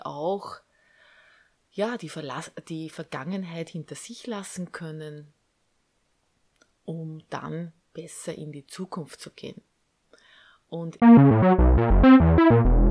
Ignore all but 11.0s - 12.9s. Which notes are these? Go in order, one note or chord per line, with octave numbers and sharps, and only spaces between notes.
A#3
C#3
A2
F#3
B1
A#2
F#1
C4
E2
E4
A#2
E1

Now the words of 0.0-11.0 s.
auch ja die, Verlass die Vergangenheit hinter sich lassen können, um dann besser in die Zukunft zu gehen. Und